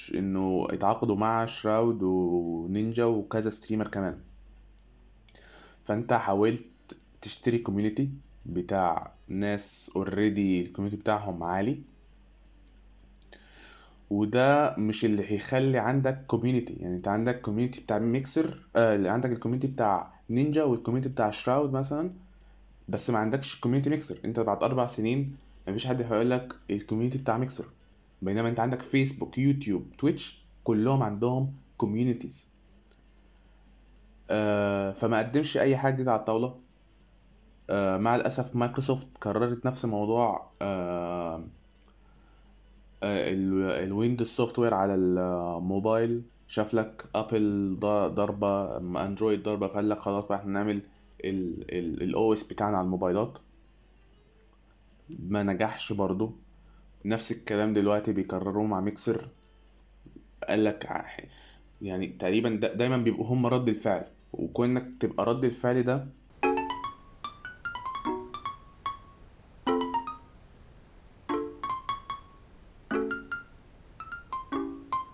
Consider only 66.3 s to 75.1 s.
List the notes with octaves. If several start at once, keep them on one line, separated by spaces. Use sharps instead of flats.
C#4 F#4 A4 G#5
A5
B5
C#6
D6
F#6
F6
B5
C6
C#6
B3 D#4 F#4 C#6
D6
C#6
C#6
C4 F4 A4 B5
B5
A#5
D#6
D4 F4 A4 C#6
C#6
C6
C#6
C#6
A3 C#4 F#4 A4 F#6
F6
F6
E6
F6
C6
C#4 E4 G4 C#6
C6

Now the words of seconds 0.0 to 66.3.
إنه اتعاقدوا مع Shroud و Ninja وكذا streamer كمان. فأنت حاولت تشتري community بتاع ناس already ال community بتاعهم عالي. وده مش اللي هيخلي عندك community يعني أنت عندك community بتاع ميكسر آه عندك ال community بتاع Ninja وال community بتاع Shroud مثلا. بس ما عندكش community Mixer انت بعد أربع سنين مفيش حد هيقول لك ال community بتاع ميكسر بينما انت عندك فيسبوك يوتيوب Twitch كلهم عندهم communities آه فما قدمش أي حاجة جديدة على الطاولة. آه مع الأسف مايكروسوفت قررت نفس موضوع الويندوز software على الموبايل. شاف لك ابل ضربة اندرويد ضربة فقال لك خلاص بقى إحنا نعمل ال OS بتاعنا على الموبايلات. ما نجحش برضو. نفس الكلام دلوقتي بيكرروه مع ميكسر. قال لك يعني تقريبا دا دايما بيبقوا هم رد الفعل. وكونك تبقى رد الفعل ده